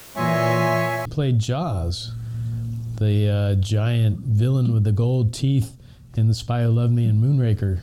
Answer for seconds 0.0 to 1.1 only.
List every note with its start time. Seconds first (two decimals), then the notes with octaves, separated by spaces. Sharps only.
0.16 A#2 E3 C#5 E5 G#5 C6